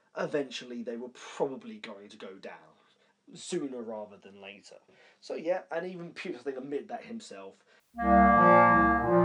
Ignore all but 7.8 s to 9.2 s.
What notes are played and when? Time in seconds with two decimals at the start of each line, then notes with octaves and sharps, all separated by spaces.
7.96 C2 A#3
8.32 A#2 F3
8.66 C2
9.01 A#2 F3